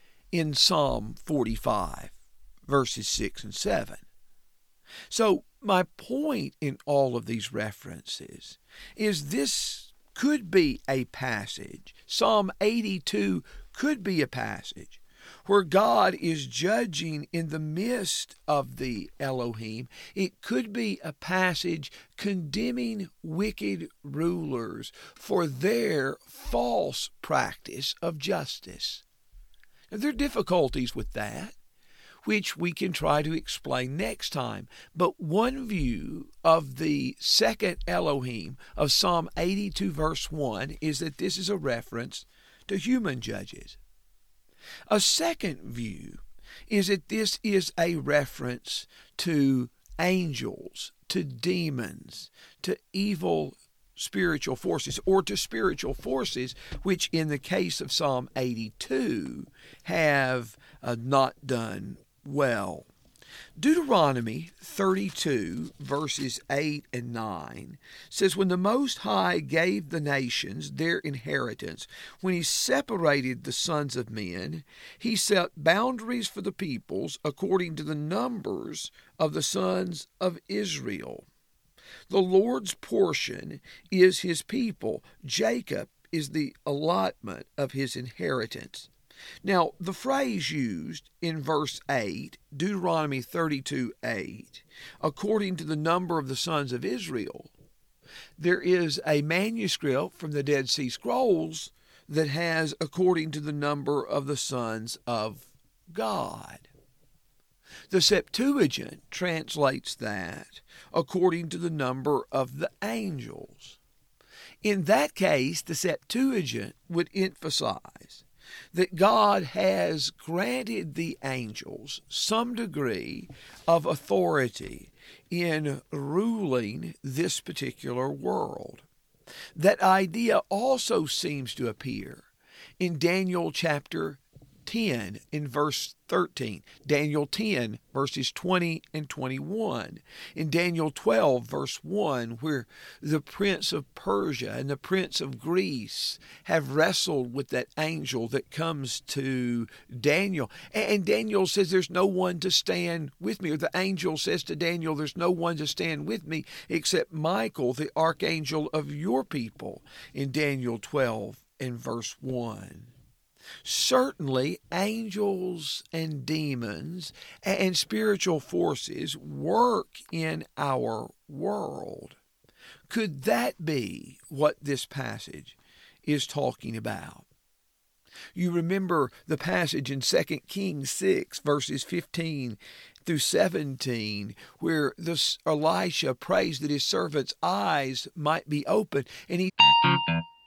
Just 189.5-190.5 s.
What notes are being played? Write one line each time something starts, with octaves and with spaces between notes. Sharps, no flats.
C#2 A#5
C#3 F3
E2